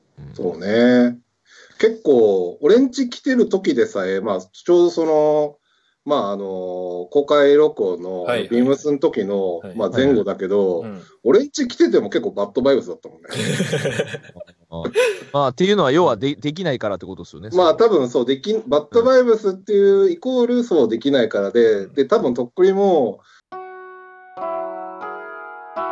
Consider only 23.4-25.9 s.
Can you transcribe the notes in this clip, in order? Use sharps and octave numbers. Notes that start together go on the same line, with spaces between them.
F#4
F#3 E4
G#4 A#4
E4 F#4 E5 G#5